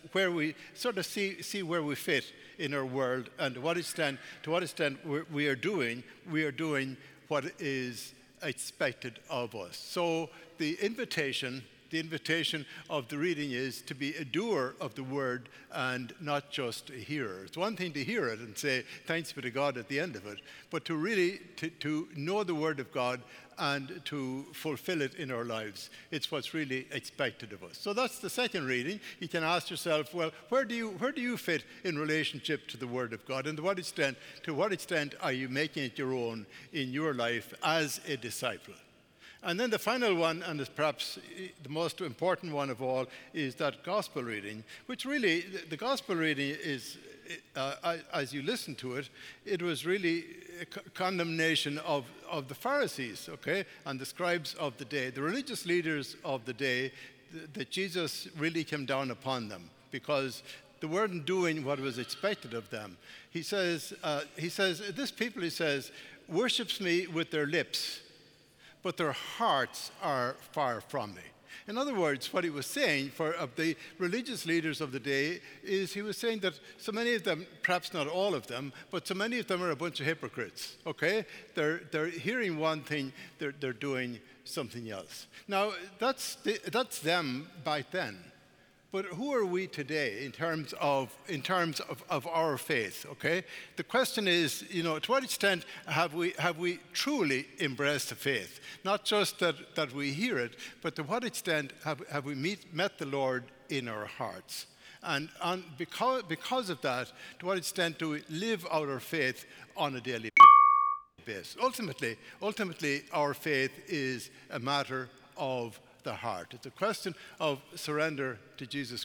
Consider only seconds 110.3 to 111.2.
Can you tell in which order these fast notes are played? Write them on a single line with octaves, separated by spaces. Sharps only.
C#7 C#6 D6